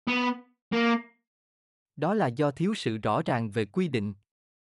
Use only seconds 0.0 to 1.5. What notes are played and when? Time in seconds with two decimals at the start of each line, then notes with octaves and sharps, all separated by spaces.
0.07 B3
0.72 A#3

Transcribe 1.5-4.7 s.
Đó là do thiếu sự rõ ràng về quy định.